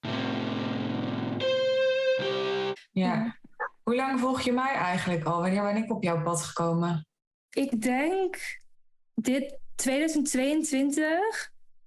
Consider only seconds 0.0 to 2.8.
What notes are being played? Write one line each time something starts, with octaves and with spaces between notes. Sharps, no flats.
A2 C3
C5
C2 G4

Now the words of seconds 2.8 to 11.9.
Ja. Hoe lang volg je mij eigenlijk al? Wanneer ben ik op jouw pad gekomen? Ik denk dit 2022